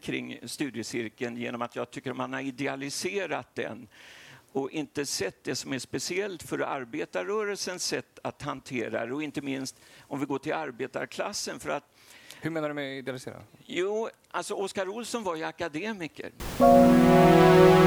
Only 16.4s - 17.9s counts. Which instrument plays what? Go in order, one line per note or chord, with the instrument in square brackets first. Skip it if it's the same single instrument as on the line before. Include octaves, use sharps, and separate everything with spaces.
[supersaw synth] E3 F#3 [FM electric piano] B3 C#5 F5